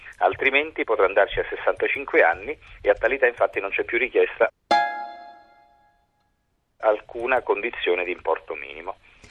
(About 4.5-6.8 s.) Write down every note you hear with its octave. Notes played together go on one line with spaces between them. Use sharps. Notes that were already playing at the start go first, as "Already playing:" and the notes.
F5 G#5